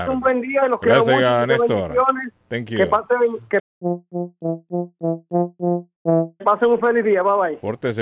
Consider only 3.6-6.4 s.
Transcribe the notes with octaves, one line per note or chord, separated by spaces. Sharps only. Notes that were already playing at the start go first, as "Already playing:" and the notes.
F3
F3
E3
F3
E3
F3
F3
E3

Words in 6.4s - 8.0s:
pasen un feliz día, bye bye. Pórtese